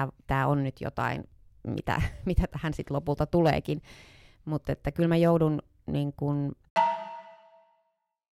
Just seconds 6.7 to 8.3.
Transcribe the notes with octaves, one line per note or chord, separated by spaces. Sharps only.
E5 A5 A#5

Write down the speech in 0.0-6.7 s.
tämä on nyt jotain mitä, mitä tähän sitten lopulta tuleekin. Mutta että kyllä mä joudun niin kun